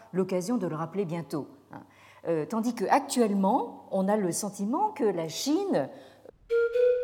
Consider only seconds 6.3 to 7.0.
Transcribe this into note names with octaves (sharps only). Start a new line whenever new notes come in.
A#4
B4